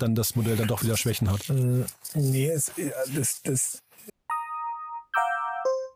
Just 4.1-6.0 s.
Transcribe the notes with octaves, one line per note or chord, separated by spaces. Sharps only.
A#5 D#6
F5 F#5 A#5 D6 E6 G6
C5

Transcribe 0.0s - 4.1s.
dann das Modell dann doch wieder Schwächen hat? Mm, nee, es, äh, das, das